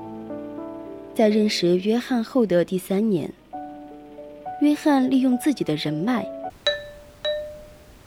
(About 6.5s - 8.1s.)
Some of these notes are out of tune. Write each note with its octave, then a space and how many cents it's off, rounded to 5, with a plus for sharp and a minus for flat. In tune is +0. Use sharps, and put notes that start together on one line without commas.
D5 +0
D5 +40